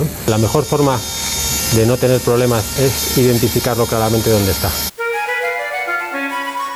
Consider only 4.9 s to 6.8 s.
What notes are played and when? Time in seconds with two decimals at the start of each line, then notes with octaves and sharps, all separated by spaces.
4.98 A#4
5.13 G#5
5.27 B4
5.42 F5
5.58 D5
5.72 F#5
5.87 F4
6.00 A5
6.13 C#4
6.30 B5
6.46 B5
6.58 C#6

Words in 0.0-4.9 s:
¿no? La mejor forma de no tener problemas es identificarlo claramente dónde está.